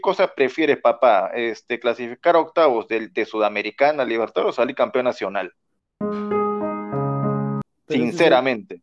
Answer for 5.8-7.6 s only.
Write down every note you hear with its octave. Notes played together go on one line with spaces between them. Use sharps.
G#3
G#4
D#4
C#3
G#3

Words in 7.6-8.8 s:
Sinceramente.